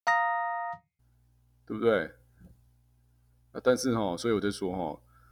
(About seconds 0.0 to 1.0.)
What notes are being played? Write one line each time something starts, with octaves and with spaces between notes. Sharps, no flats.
F5 A#5 D#6 A#6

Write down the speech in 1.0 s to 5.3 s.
对不对？啊，但是哈，所以我就说哈。